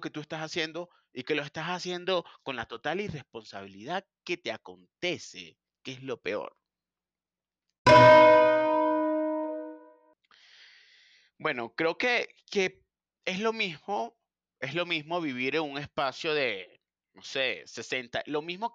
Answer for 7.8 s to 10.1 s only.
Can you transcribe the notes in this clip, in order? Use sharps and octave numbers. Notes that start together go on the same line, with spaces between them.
D#4 B4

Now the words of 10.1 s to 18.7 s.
Bueno, creo que, es lo mismo, es lo mismo vivir en un espacio de, no sé, 60, lo mismo